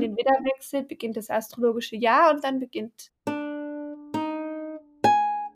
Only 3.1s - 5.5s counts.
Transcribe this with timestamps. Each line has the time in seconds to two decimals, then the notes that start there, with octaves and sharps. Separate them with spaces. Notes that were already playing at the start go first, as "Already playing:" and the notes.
3.27 D4
4.14 D#4
5.04 G#5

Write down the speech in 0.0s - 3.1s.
Mhm. den Widder wechselt, beginnt das astrologische Jahr und dann beginnt